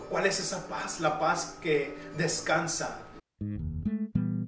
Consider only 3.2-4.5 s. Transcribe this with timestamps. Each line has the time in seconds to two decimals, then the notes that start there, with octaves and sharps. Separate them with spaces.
3.41 G#2
3.55 F1 D#2
3.85 G#3 A3
4.15 A#2 E3 G3 B3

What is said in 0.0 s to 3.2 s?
¿Cuál es esa paz? La paz que descansa